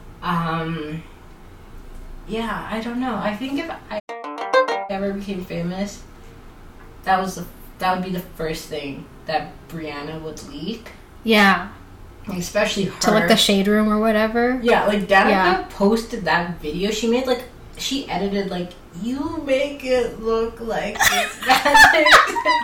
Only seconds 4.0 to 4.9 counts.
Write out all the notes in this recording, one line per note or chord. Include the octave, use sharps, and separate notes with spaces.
A#3
D3
G3 A#3
D3 C5
G3 A#3 A#4